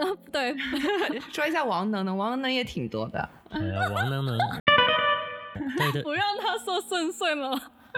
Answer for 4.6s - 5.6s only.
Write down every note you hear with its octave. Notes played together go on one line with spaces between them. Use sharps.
D5
B4
D#5
D5